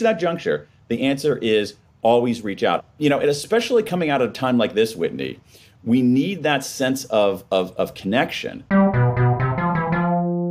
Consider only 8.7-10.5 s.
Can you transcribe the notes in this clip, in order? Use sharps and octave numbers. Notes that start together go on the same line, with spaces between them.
G3
B2
B2
C3
F3
E3
F3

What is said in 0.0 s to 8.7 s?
that juncture, the answer is always reach out. You know, and especially coming out of a time like this, Whitney, we need that sense of, of, of connection.